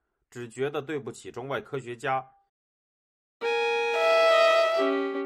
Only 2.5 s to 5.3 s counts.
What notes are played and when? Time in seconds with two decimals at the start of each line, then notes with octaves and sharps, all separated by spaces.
3.41 A#4 G#5
3.98 E5
4.31 D#5
4.76 C#4 G4